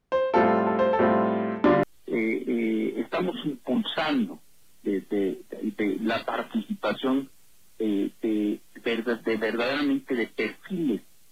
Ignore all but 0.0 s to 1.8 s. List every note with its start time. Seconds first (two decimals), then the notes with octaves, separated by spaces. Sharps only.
0.12 C5
0.34 A2 G3 C4 F4 A4
0.67 A4
0.79 C5
0.93 A4
0.99 A2 G3 C4 F4
1.64 D3 G3 D4 F4